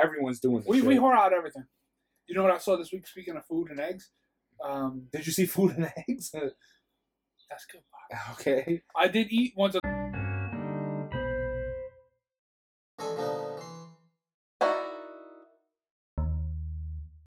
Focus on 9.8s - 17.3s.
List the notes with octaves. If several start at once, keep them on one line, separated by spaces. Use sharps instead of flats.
B1 G3 D4
E2 G2 A#3 C4 C#4 F#4
D3 G3 A#3 D#4
E1 A#1 B3 C5 B5
A1 D#3 G#3 A4 D5 G#5
A#2 D3 F3 G3 B3 D#4
E3 C6
D#4 E4 F#4 A#4 D5
D#2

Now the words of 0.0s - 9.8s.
everyone's doing this we shit. we whore out everything. You know what I saw this week? Speaking of food and eggs, um, Did you see food and eggs? That's good. Okay. I did eat once or